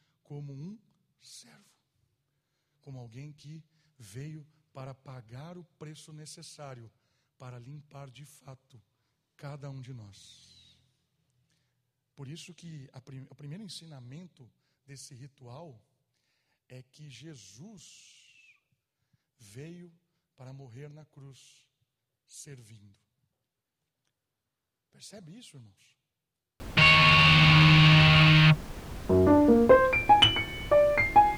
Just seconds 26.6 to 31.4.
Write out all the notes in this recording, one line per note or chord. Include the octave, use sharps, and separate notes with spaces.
D#3 C#5
F#2
D4
A#3
C5
D7
G#5
F#7
C#7
D5
C7
G#5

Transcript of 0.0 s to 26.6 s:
como um servo, como alguém que veio para pagar o preço necessário para limpar de fato cada um de nós. Por isso que prim o primeiro ensinamento desse ritual é que Jesus veio para morrer na cruz, servindo. Percebe isso, irmãos?